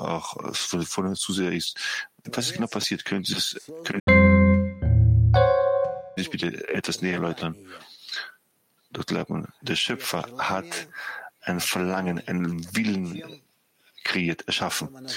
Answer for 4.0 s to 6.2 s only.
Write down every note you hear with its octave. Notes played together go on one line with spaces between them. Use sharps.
F2 G3 C5 C7
D#2 A2
C5 C#5 F#5